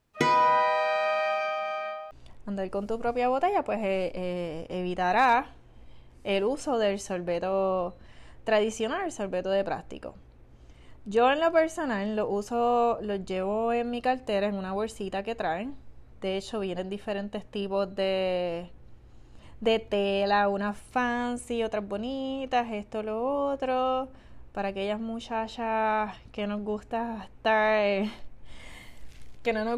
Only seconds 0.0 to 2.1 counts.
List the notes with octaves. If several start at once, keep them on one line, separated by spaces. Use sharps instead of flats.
B4 D#5 G5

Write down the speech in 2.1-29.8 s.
Andar con tu propia botella, pues eh, eh, evitará el uso del sorbeto tradicional, sorbeto de plástico. Yo en lo personal lo uso, los llevo en mi cartera en una bolsita que traen. De hecho, vienen diferentes tipos de, de tela, unas fancy, otras bonitas, esto, lo otro. Para aquellas muchachas que nos gusta estar, que no nos